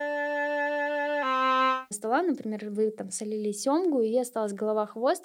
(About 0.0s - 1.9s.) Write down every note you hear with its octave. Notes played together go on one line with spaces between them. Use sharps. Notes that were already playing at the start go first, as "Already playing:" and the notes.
Already playing: D4
C4